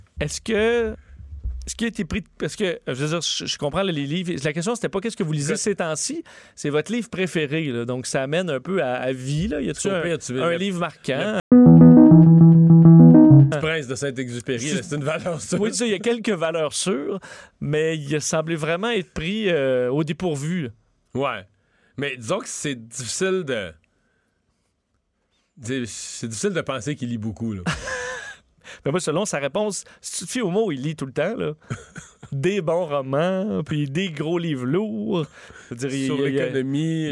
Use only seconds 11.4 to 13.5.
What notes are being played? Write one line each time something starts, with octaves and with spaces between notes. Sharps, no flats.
B3
E3
B3
D#4
E3
E3
E3
E3
E3
E3
B3
D#4
C#3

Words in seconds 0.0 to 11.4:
est-ce que. Est-ce qu'il a été pris. Parce que, je veux dire, je, je comprends les livres. La question, c'était pas qu'est-ce que vous lisez ces temps-ci. C'est votre livre préféré. là. donc, ça amène un peu à, à vie. Là. Y Au un, pire, tu un le- livre Le marquant?